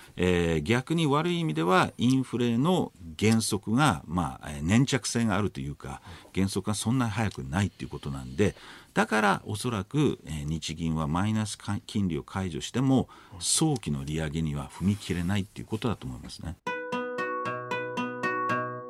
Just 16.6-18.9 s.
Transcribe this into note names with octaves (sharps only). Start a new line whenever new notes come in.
B4
B3
F#4
B2
B4
B3
F#4
B2